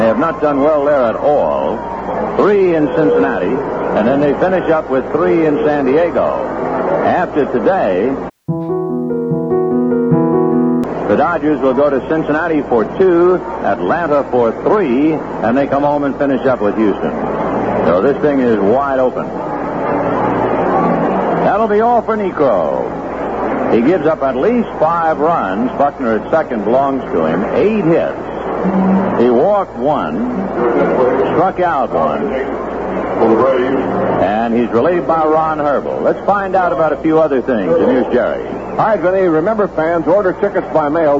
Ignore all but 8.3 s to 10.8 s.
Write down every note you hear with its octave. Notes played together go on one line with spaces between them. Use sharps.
E3
F#4
B3
A#4
E3
F#4
B3
A#4
E3
F#4
B3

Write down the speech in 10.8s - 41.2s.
the Dodgers will go to Cincinnati for two, Atlanta for three, and they come home and finish up with Houston. So this thing is wide open. That'll be all for Niekro. He gives up at least five runs. Buckner at second belongs to him. Eight hits. He walked one, struck out one, and he's relieved by Ron Herbel. Let's find out about a few other things. And here's Jerry. All right, Vinny, remember fans, order tickets by mail.